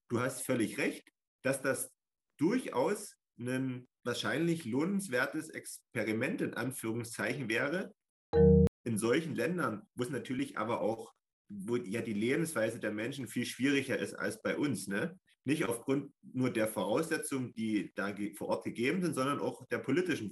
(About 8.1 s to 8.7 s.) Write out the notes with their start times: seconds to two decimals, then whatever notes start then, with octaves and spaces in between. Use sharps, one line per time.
8.33 E2 D#3 F#3 A#4